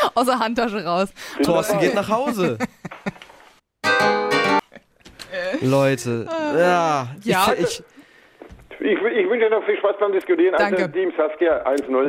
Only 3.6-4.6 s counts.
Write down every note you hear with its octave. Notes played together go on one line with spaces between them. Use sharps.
D#4 G4 B4 C5
G#3 B3
F#4 A#4 D5 F5 G5
G3 D4